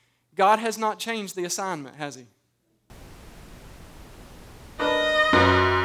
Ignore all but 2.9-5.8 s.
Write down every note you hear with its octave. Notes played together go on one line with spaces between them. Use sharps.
D4 A#4 B4 D#5
F#2 C#4 F4 F#4 B4 A#5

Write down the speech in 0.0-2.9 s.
God has not changed the assignment, has He?